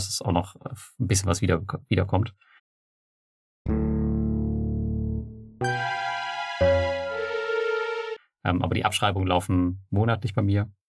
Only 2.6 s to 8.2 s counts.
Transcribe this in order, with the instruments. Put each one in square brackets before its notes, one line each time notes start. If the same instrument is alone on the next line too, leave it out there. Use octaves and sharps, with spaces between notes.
[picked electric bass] D1 A2
[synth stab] B2 G6 [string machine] F5 G#5 B5 [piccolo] G5
[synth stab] F2 [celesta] C#5 [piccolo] B6
[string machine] A4 A#4 [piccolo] F6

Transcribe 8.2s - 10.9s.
Ähm, aber die Abschreibungen laufen monatlich bei mir